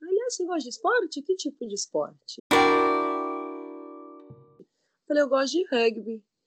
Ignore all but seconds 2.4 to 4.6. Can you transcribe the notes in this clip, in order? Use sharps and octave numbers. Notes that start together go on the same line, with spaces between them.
D4 E4 F#4 A#4 D5 G5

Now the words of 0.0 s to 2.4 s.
Aliás, você gosta de esporte? Que tipo de esporte?